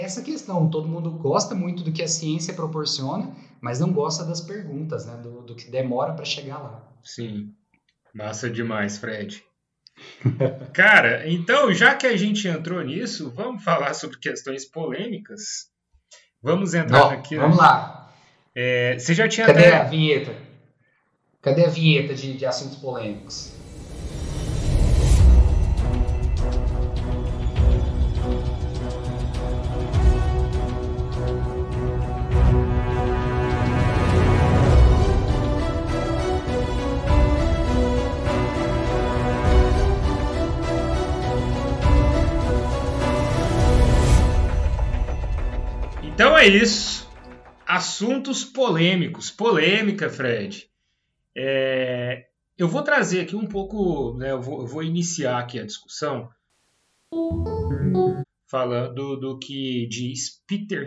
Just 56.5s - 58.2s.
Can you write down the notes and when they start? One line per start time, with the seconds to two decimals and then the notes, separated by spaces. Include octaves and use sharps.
57.12 E4
57.31 E2
57.46 A4
57.58 E2
57.70 C#3
57.82 F#3
57.95 F#4
58.06 C#3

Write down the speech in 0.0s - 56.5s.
essa questão. Todo mundo gosta muito do que a ciência proporciona, mas não gosta das perguntas, né? Do, do que demora para chegar lá. Sim. Massa demais, Fred. Cara, então, já que a gente entrou nisso, vamos falar sobre questões polêmicas. Vamos entrar Não, aqui. Vamos lá. É, você já tinha Cadê até... a vinheta? Cadê a vinheta de, de assuntos polêmicos? Então é isso. Assuntos polêmicos. Polêmica, Fred. É, eu vou trazer aqui um pouco, né, eu, vou, eu, vou, iniciar aqui a discussão